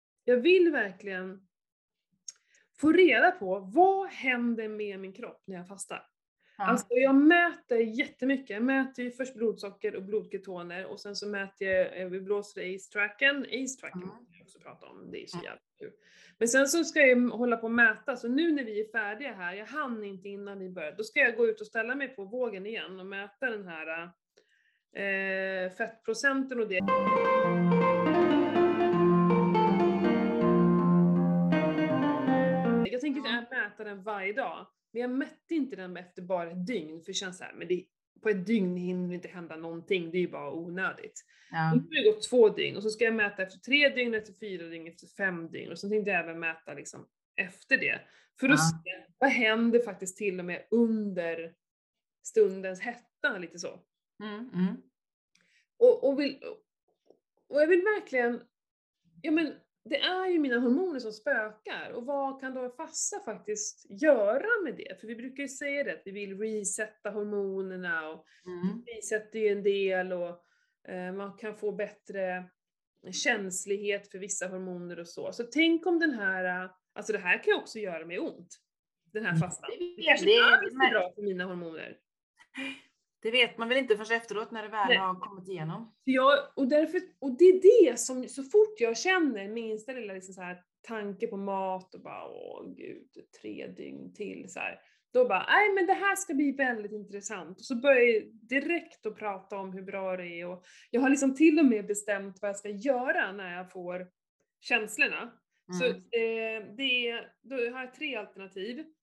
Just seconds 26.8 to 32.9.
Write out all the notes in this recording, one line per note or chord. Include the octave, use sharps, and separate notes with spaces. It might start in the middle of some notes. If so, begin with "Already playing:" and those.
Already playing: G2
C5
A3 C5
A#4
C5
F3
A#4
A2 C5
D#4
F4
A2 D#4
D4
A3 F4
F4
F3
G2 A#4
A4
G2
F4
A#3 D#4
F3
F2
F2
D#3 D#4
D#4
C3
D4
F2 C4
A#3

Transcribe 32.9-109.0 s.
Jag tänker Mm. mäta den varje dag, men jag mätte inte den efter bara ett dygn, för det känns så här, men det, på ett dygn hinner inte hända någonting, det är ju bara onödigt. Ja. Nu har det gått två dygn och så ska jag mäta efter tre dygn, efter fyra dygn, efter fem dygn och sen tänkte jag även mäta liksom efter det. För att Ja. se vad händer faktiskt till och med under stundens hetta, lite så. Mm. Mm. Och, och, vill, och jag vill verkligen, ja men det är ju mina hormoner som spökar och vad kan då en fasta faktiskt göra med det? För vi brukar ju säga det, att vi vill resetta hormonerna och Mm. vi sätter ju en del och Eh, man kan få bättre känslighet för vissa hormoner och så. Så tänk om den här, eh, alltså det här kan ju också göra mig ont. Den här Mm. fastan. Det kanske inte alls är bra för mina hormoner. Det vet man väl inte förrän efteråt när det väl Nej. har kommit igenom. Jag, och, därför, och det är det som, så fort jag känner minsta lilla liksom så här, tanke på mat och bara åh gud, tre dygn till så här. Då bara, nej men det här ska bli väldigt intressant. Och så börjar jag direkt att prata om hur bra det är och jag har liksom till och med bestämt vad jag ska göra när jag får känslorna. Så Mm. eh, det är, då har jag tre alternativ.